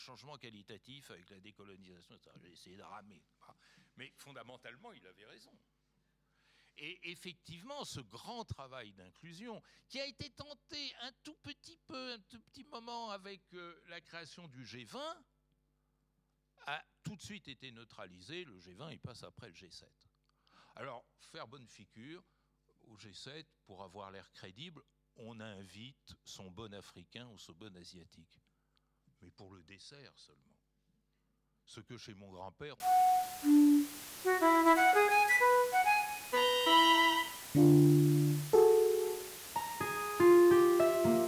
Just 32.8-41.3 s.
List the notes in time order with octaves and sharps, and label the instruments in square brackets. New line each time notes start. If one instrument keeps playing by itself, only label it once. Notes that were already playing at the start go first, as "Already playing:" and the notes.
[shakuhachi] F#5
D4
[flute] F#4
E4
E4
F#5
G#4
G#5
B6
B4
F#5
G#5
[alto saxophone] B4 [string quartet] A#5 G6
[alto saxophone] E4 [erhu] B5
[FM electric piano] D3 D4 F4
F#4 G#4 A4
[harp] A#5
G#4
F4
G4
E5
A#3